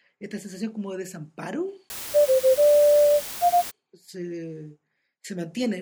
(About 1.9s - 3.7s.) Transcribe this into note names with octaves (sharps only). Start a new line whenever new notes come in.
D5
C5
C5
D5
F5
F5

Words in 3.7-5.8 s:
se, se mantiene.